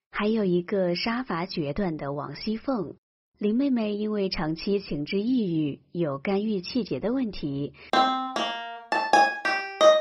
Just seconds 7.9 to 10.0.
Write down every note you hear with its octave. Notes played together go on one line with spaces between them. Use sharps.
C4
A#3
A5
G#5
G4
D#5